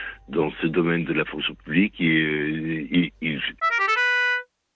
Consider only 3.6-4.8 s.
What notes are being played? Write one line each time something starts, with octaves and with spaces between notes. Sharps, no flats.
E5
A#4
G4
A4
B4